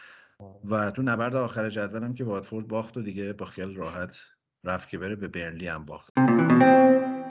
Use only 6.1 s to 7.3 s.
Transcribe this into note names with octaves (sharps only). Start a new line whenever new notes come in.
C3
A#2
E3
B2
C4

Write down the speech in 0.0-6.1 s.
و تو نبرد آخر جدولم که واتفورد باخت و دیگه با خیال راحت رفت که بره به برنلی هم باخت.